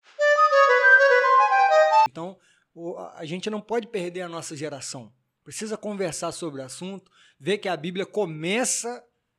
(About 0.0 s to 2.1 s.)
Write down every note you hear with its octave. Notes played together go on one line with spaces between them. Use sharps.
D5
D#6
C#5
B4
G6
C#5
B4
C6
G#5
G5
D#5
A5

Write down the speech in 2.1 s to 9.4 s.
Então, a gente não pode perder a nossa geração. Precisa conversar sobre o assunto, ver que a Bíblia começa